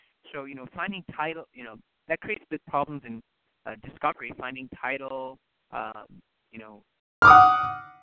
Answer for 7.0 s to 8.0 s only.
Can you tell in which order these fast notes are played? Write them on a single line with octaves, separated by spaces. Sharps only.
F6 D6 D#6 F#5